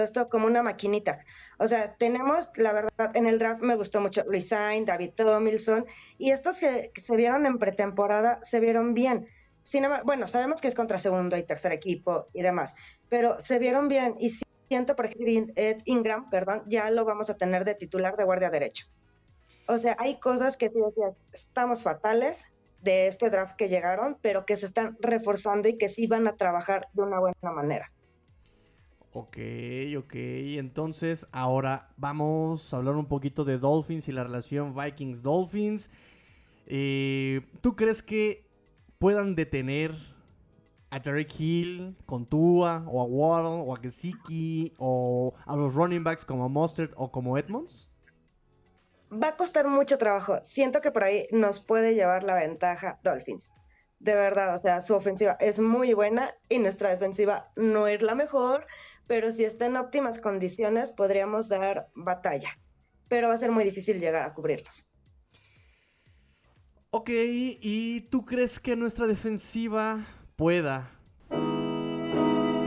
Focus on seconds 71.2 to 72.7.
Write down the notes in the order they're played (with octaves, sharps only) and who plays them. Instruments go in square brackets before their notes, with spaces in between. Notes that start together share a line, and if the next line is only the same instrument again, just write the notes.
[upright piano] D#3 G#3 B3 D#4 [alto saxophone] E4
[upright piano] D#3 G#3 B3 D#4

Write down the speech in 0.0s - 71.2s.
esto como una maquinita. O sea, tenemos, la verdad, en el draft me gustó mucho Resign, David Tomilson, y estos que, se vieron en pretemporada se vieron bien. Sin bueno, sabemos que es contra segundo y tercer equipo y demás, pero se vieron bien y siento, por ejemplo, Ed Ingram, perdón, ya lo vamos a tener de titular de guardia derecho. O sea, hay cosas que tú decías, estamos fatales, de este draft que llegaron, pero que se están reforzando y que sí van a trabajar de una buena manera. Ok, ok. Entonces, ahora vamos a hablar un poquito de Dolphins y la relación Vikings-Dolphins. Eh, ¿Tú crees que puedan detener a Tarek Hill con Tua o a Waddle o a Gesicki o a los running backs como Mustard o como Edmonds? Va a costar mucho trabajo. Siento que por ahí nos puede llevar la ventaja Dolphins. De verdad, o sea, su ofensiva es muy buena y nuestra defensiva no es la mejor, pero si está en óptimas condiciones podríamos dar batalla. Pero va a ser muy difícil llegar a cubrirlos. Ok, ¿y tú crees que nuestra defensiva pueda